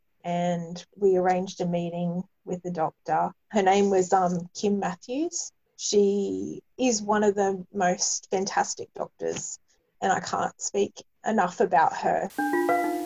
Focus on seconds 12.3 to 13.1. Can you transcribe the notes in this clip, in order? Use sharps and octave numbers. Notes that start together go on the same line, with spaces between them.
D4
F4
B4 F5
D#4